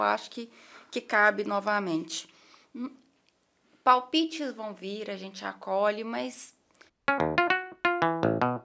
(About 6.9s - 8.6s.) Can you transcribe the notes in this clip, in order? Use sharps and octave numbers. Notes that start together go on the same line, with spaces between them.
C#4
D#2
F4
F#4
F4
E3
A1
B2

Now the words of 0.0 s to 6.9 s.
acho que, que cabe novamente. Hum, palpites vão vir, a gente acolhe, mas